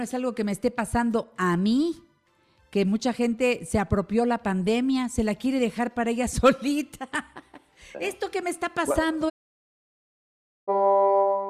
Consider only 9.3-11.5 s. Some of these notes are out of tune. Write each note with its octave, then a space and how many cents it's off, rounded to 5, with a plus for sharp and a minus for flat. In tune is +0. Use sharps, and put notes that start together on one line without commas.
G3 +10